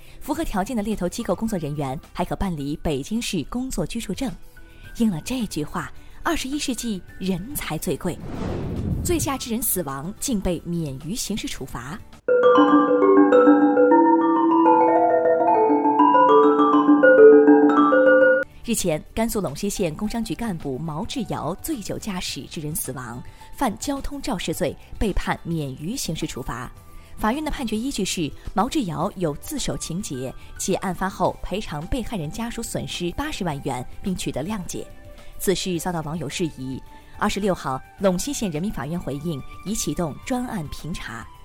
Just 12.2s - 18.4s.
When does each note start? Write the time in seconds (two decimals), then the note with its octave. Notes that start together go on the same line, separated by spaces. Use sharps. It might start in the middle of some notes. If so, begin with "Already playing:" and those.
12.28 B4
12.43 B4 D6
12.55 D4 C6
12.68 D4 D6
12.88 B4
13.02 G4
13.17 D4
13.32 B4 E6
13.47 D4
13.62 D4
13.77 B4
13.91 E4
14.06 E4
14.21 E4 D6
14.36 E4 C6
14.51 E4 B5
14.65 B4 A5
14.80 B4 G5
14.88 E5
14.95 B4 F5
15.10 B4 E5
15.25 B4 E5
15.40 E4 F5
15.47 A5
15.54 A4 G5
15.69 D4 G5
15.84 D4 A5
15.99 D4 B5
16.14 C5 B5
16.29 A4 D6
16.43 D4 E6
16.59 D4 D6
16.73 D4 C6
16.88 D4
17.03 C5
17.18 A4
17.32 D4
17.47 D4
17.62 D4
17.69 E6
17.77 D4 D6
17.92 C5
18.06 C5
18.21 C5